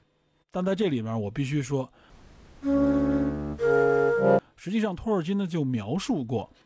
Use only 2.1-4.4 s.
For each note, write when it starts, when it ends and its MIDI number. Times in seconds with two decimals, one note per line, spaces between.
2.63 3.52 38
2.63 3.27 61
3.60 4.08 49
3.60 4.35 70
4.18 4.36 49
4.18 4.36 53
4.18 4.36 55